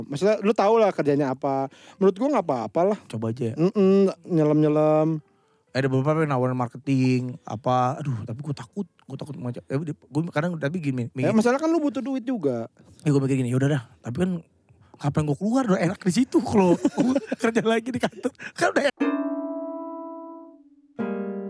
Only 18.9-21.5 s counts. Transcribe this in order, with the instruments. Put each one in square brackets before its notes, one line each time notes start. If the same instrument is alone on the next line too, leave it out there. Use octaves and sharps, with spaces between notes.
[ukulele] C#4 D4 C5 [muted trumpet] E4
[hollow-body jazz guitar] G3 G#3 A#3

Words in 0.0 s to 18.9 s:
Maksudnya lu tahu lah kerjanya apa. Menurut gua nggak apa-apa lah. Coba aja. Mm-mm, nyelam-nyelam. Ada beberapa yang nawarin marketing apa, aduh tapi gue takut, gue takut macam, eh, gue kadang tapi gini, Ya, mikir, masalah kan lu butuh duit juga. ya gue mikir gini, yaudah dah, tapi kan kapan gue keluar udah enak di situ kalau gua kerja lagi di kantor kan udah